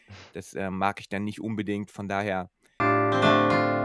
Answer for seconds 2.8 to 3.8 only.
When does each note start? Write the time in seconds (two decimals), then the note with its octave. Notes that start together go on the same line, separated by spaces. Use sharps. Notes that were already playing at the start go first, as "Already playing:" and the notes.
Already playing: A2 G3 D4 F4 G4
3.12 C4
3.22 D3 A3 D4
3.50 F4